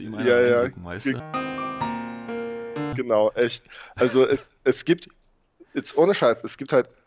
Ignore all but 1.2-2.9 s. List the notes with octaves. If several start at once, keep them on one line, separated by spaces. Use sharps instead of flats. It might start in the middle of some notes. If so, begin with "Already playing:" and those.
Already playing: D#3
C4 D#6
D6
A#2 A#5
A#3
D3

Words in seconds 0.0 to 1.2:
ihm ja, ja, weißt du?